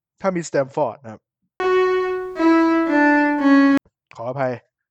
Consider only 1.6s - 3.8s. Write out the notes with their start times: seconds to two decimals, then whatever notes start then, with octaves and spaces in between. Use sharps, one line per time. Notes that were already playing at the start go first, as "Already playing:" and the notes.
Already playing: F#4
2.37 E4
2.87 D4
3.39 C#4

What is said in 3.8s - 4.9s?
ขออภัย